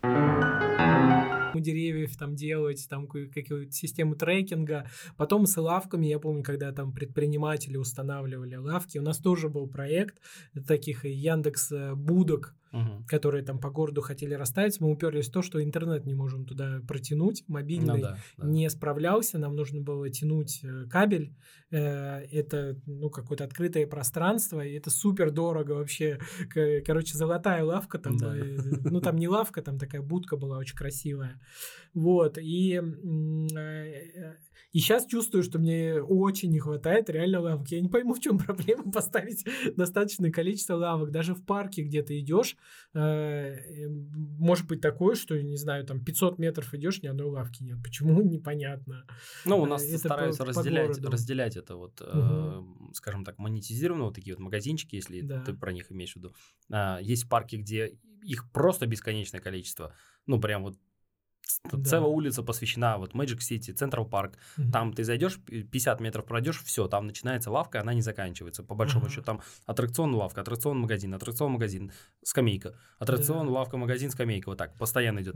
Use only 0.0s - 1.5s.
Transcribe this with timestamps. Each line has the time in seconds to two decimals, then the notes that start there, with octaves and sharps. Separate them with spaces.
0.03 B2
0.15 D3
0.27 G#1
0.42 F#6
0.61 G#4
0.79 E2
0.92 C3
1.10 F#5
1.32 F6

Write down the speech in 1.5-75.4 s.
у деревьев там делать, там ка- какую-то систему трекинга. Потом с лавками, я помню, когда там предприниматели устанавливали лавки, у нас тоже был проект таких Яндекс э, будок, Мгм. которые там по городу хотели расставить. Мы уперлись в то, что интернет не можем туда протянуть, мобильный Ну да, да. не справлялся, нам нужно было тянуть э, кабель. Э, Это, ну, какое-то открытое пространство, и это супер дорого вообще. Короче, золотая лавка там, Да. э, ну, там не лавка, там такая будка была очень красивая. Вот, и, и сейчас чувствую, что мне очень не хватает реально лавок. Я не пойму, в чем проблема поставить достаточное количество лавок. Даже в парке где-то идешь, э, э, может быть такое, что, не знаю, там 500 метров идешь, ни одной лавки нет. Почему? Непонятно. Ну, у нас это стараются по- по разделять, городу. разделять это вот, э, скажем так, монетизированные вот такие вот магазинчики, если Да. ты про них имеешь в виду. А, есть парки, где их просто бесконечное количество. Ну, прям вот Да. целая улица посвящена вот Magic City, Central Park. Мгм. Там ты зайдешь, 50 метров пройдешь, все, там начинается лавка, она не заканчивается. По большому Ага. счету, там аттракцион, лавка, аттракцион, магазин, аттракцион, магазин, скамейка, аттракцион, Да. лавка, магазин, скамейка, вот так, постоянно идет.